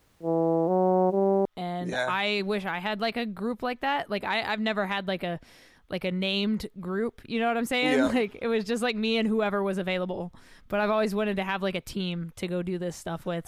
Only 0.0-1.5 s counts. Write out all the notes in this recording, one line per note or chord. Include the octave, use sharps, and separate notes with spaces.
E3
F#3
G3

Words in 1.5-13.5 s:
And Yeah. I wish I had like a group like that. Like I, I've never had like a like a named group. You know what I'm saying? Yeah. Like it was just like me and whoever was available. But I've always wanted to have like a team to go do this stuff with.